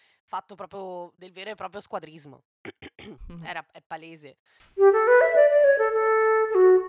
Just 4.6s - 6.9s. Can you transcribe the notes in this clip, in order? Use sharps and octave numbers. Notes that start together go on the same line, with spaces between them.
G4
A4
B4
E5
D5
D5
C#5
A4
A4
A4
F#4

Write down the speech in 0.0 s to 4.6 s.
fatto proprio del vero e proprio squadrismo. Era, è palese.